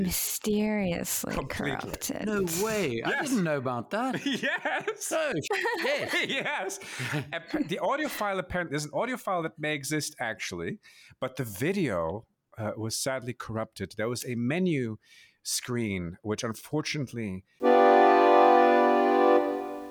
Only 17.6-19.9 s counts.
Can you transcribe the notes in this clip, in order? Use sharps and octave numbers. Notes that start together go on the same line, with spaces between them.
B3 D4 F4 G4 B4 D5